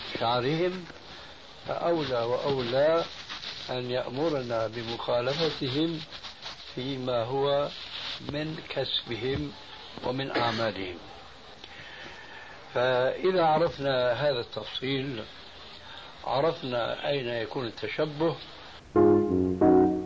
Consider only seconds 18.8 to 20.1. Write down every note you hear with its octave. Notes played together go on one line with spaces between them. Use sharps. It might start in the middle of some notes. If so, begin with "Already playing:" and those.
G#2 F4 G#4
F#2
F#2 D#4 F#4